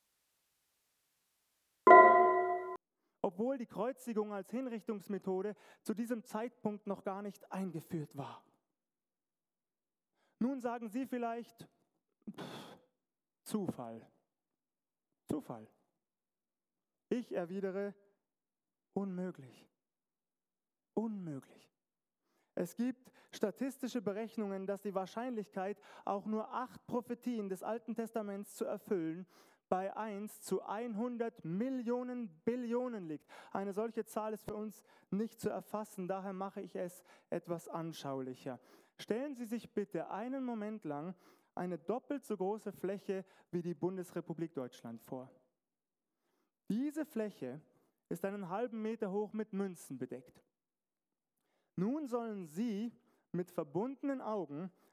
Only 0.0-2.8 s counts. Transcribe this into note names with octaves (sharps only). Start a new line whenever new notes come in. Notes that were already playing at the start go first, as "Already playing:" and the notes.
F#4 F5